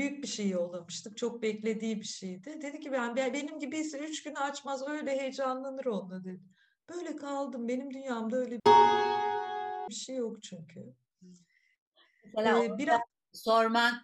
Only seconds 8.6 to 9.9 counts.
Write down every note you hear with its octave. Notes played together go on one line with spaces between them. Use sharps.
F#4 G#4 A#5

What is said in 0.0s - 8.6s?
büyük bir şey yollamıştık. Çok beklediği bir şeydi. Dedi ki ben benim gibiyse üç gün açmaz öyle heyecanlanır onunla dedi. Böyle kaldım. Benim dünyamda öyle